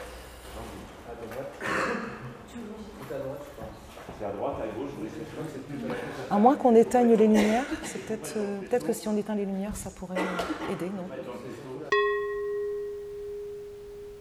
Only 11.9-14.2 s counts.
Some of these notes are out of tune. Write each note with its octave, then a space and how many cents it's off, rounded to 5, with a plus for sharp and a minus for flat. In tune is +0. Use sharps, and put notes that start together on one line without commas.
G#4 -20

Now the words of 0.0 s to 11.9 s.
C'est à droite, à gauche, À moins qu'on éteigne les lumières, c'est peut-être euh, peut que si on éteint les lumières, ça pourrait aider, non?